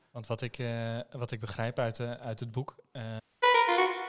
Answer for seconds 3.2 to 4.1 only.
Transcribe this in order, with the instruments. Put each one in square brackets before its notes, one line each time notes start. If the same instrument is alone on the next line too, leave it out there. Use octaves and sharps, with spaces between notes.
[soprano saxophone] B4
A#4
F4
F#4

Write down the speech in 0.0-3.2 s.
Want wat ik, uh, wat ik begrijp uit, uh, uit het boek, uh,